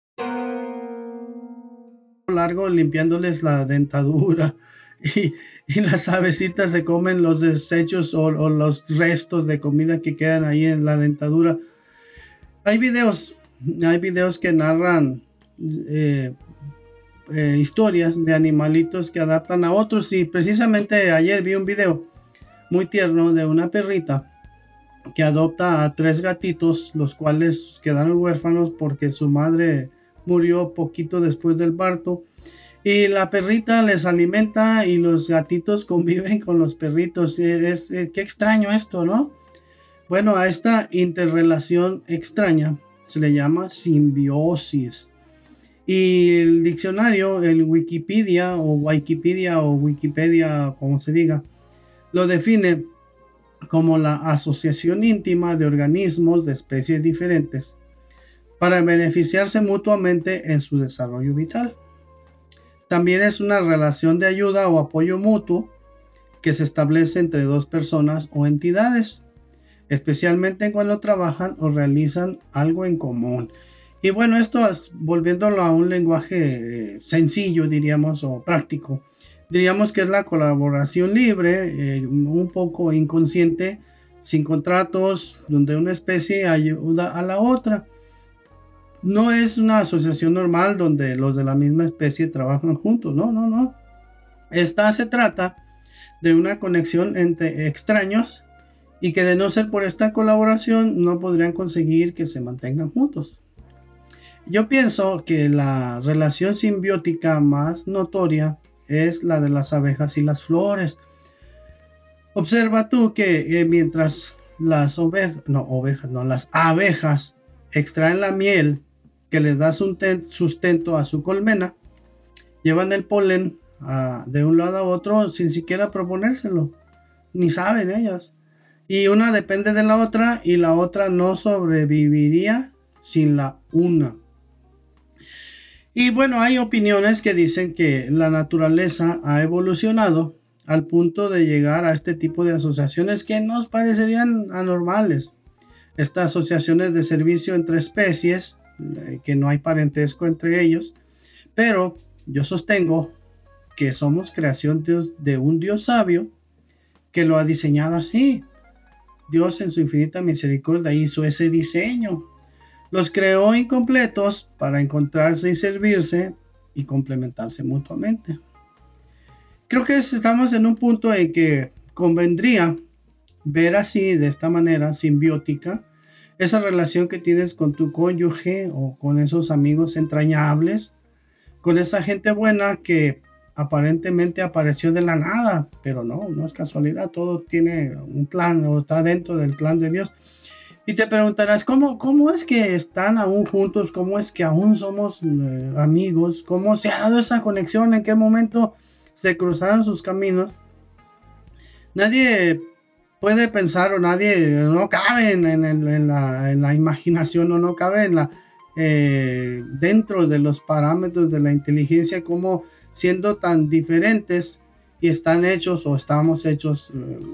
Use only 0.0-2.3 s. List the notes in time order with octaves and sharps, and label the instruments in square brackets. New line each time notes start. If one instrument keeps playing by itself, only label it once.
[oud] A#3 B3 C5